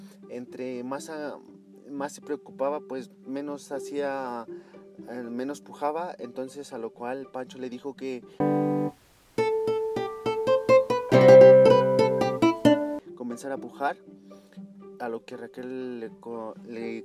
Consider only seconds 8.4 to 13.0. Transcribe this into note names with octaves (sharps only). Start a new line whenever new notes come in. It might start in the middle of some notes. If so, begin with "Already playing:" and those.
Already playing: D3 G3 B3
A4
A4
G4
A4
C5
C5
B4
C3 G3 C4 G4
F#4
G4
G4
A4
B4
A4
G4
E4
D4